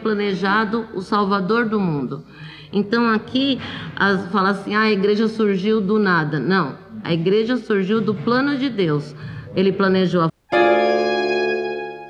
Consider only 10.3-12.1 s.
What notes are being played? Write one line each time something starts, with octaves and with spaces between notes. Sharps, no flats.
D2 F4 G#4 D5 G#5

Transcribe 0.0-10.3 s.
planejado o salvador do mundo. Então aqui as, fala assim: ah, a igreja surgiu do nada. Não, a igreja surgiu do plano de Deus. Ele planejou a